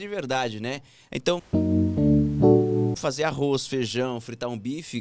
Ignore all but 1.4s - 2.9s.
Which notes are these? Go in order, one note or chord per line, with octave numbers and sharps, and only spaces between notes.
F#2 F#3 A#3 D#4
D2 D3 A3 D4
A#2 G3 D4 F#4 A4